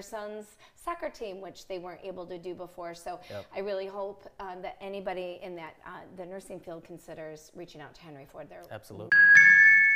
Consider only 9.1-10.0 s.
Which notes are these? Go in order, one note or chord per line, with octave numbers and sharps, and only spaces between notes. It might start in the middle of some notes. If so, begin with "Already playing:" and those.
G#6
A6 C#7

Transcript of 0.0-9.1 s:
son's soccer team which they weren't able to do before so Yep. i really hope um, that anybody in that uh, the nursing field considers reaching out to henry ford they're Absolutely.